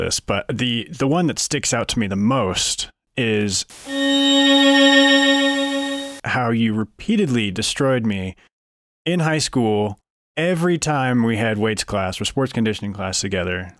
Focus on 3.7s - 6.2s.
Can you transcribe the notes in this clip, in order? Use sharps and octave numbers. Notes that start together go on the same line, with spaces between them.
C#4 A#6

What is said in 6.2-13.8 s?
how you repeatedly destroyed me in high school. Every time we had weights class or sports conditioning class together,